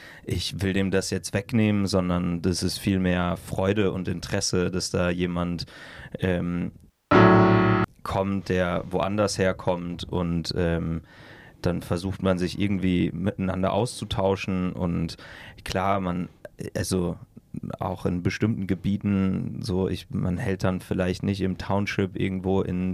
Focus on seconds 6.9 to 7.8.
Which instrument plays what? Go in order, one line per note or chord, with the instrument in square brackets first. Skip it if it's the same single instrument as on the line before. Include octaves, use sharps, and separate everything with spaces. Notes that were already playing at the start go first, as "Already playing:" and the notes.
[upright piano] A#1 A2 F#3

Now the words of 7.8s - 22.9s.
kommt, der woanders herkommt und ähm, dann versucht man sich irgendwie miteinander auszutauschen und klar, man, also auch in bestimmten Gebieten, so ich, man hält dann vielleicht nicht im Township irgendwo in